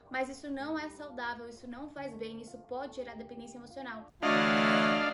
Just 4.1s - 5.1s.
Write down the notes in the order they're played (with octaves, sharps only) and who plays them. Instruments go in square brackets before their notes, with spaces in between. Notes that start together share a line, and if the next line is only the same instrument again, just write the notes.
[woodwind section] D3 E3 A3 [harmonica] F#3 E4 [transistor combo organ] D4 F5 [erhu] D#5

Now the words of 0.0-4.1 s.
Mas isso não é saudável, isso não faz bem, isso pode gerar dependência emocional.